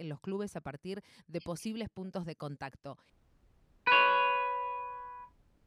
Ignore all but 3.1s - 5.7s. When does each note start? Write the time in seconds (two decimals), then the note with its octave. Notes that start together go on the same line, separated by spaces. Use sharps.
3.87 B4 C#5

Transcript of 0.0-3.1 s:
en los clubes a partir de posibles puntos de contacto.